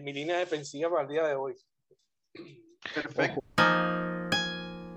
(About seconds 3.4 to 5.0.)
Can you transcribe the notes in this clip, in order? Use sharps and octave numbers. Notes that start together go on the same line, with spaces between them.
F3 A#3 D#4 G#5
G#5